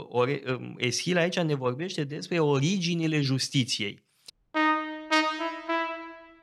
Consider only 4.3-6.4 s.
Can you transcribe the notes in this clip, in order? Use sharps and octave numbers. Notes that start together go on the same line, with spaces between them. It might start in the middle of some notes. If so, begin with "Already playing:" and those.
D#4
D#4
E4
E4